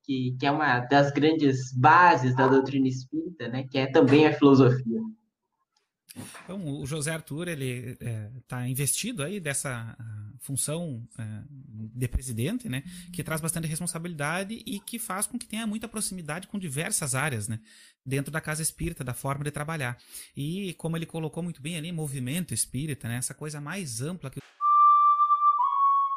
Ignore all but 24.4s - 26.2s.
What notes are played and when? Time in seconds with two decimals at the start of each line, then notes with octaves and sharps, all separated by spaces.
24.62 D6
25.58 B5
25.63 C#6